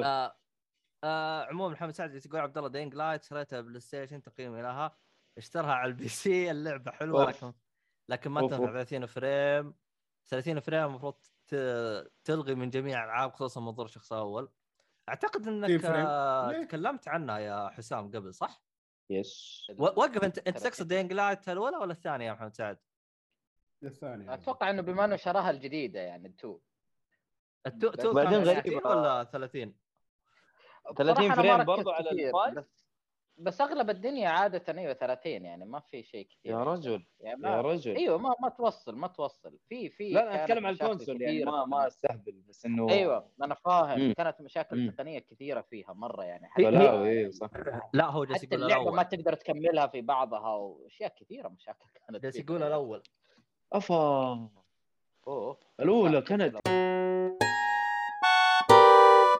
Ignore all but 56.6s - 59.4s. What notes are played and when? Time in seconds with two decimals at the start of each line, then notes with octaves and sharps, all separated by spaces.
56.66 F#3
57.41 G#5 A#5
58.23 F#5 A5 C#6
58.69 G4 A#4 B4 D5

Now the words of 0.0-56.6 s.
آه آه عموما محمد سعد يقول عبد الله Dying Light شريتها PlayStation تقييمي لها اشترها على ال PC اللعبة حلوة. لكن لكن ما تنفع أوف. 30 frame 30 frame المفروض ت- تلغي من جميع الألعاب خصوصا منظور شخص اول أعتقد 30 انك؟ آه؟ تكلمت عنها يا حسام قبل صح؟ yes وقف أنت أنت تقصد Dying Light الاولى ولا الثانية يا محمد سعد؟ الثاني أتوقع إنه بما إنه شراها الجديدة يعني ال two التو تو بعدين. 60 ولا 30 30 بصراحة أنا ما فريم برضو على الفايف؟ بس أغلب الدنيا عادة أيوه 30 يعني ما في شيء كثير. يا رجل يعني يا رجل. أيوه ما ما توصل ما توصل. في في لا أنا أتكلم عن الكونسول يعني ما ما أستهبل بس إنه أيوه أنا فاهم. مم. كانت مشاكل مم. تقنية كثيرة فيها مرة يعني. بلاوي أيوه صح. لا هو جالس حتى يقول اللعبة ما الأول تقدر تكملها في بعضها وأشياء كثيرة مشاكل كانت جالس. يقول الأول. أفا. أوه الأولى لا، كانت.